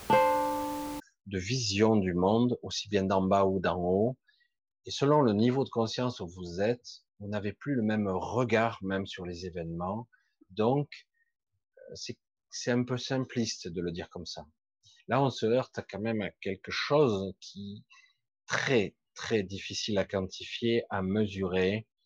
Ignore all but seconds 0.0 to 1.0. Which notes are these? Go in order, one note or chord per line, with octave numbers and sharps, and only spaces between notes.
D4 C5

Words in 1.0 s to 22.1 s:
de vision du monde, aussi bien d'en bas ou d'en haut. Et selon le niveau de conscience où vous êtes, vous n'avez plus le même regard même sur les événements. Donc, euh, c'est un peu simpliste de le dire comme ça. Là, on se heurte quand même à quelque chose qui est très, très difficile à quantifier, à mesurer.